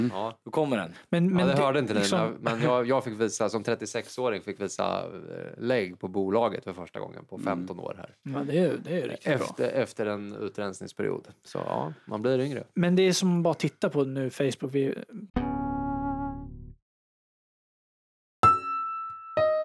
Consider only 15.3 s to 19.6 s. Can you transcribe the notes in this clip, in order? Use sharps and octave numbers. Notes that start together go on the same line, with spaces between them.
D1 G2 B3 C#4
E6
D#5